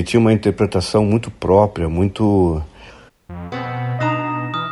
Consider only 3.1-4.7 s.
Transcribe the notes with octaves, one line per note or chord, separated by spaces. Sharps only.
F2
B2 B3 C4
B2 D4 D#4 A#5 D#6 A#6 E7
E3 D#6 F6